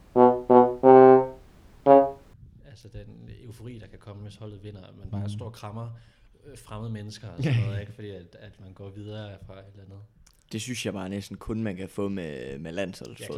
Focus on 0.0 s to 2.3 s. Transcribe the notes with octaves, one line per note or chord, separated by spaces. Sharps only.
B2
B2
C3
C#3